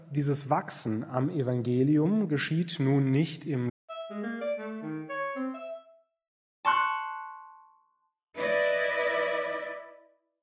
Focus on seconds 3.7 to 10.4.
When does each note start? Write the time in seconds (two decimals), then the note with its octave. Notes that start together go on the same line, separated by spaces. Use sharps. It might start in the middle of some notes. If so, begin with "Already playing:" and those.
3.89 E5
4.10 G#3
4.23 A#3
4.41 D5
4.57 A3
4.82 D#3
5.09 C#5
5.36 C4
5.54 E5
6.65 A5 C6 C#6 F#6
8.36 E4 B4 D5 D#5